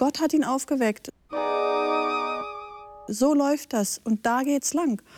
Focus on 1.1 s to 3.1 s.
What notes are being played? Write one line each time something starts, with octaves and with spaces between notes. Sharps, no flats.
B3 D#4 G#4 D5 D6 D#6